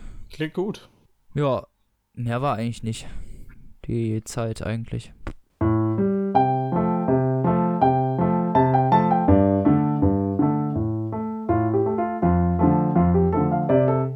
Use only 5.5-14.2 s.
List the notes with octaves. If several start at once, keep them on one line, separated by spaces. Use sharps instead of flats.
A2
G3
C3 G5
F3 A3
C3
F3 A3
C3 G5
F3 A3
C3 A5
G5
F3 A3 A5
G5
G2 D5
D3 A3
G2
D3 A3
A2
A3
A2 F4
G4
A3
F4
F2 F4
D3 F3 A3
F2 F4
G4
D3 F3 A3 A4
F5
C3 D5
A4